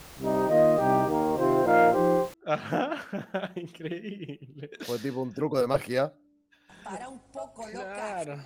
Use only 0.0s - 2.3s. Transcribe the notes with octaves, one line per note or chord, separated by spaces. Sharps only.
C2 C3 G3 D#4 G4
D#3 A#3 F4 D#5
C2 C3 G3 D#4 G4
D#2 D#3 A#3
C3 D#3 C4 F4 C5
A#2 F3 D#4 A#4 F5
F3 D#4 G4 C5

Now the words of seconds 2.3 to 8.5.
Ajá, increíble. Fue tipo un truco de magia. Para un poco loca. Claro.